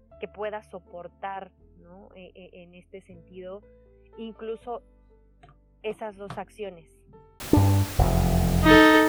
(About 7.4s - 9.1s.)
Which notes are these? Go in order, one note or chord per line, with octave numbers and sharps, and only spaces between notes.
G2 D4
F1 E2
D#4 A4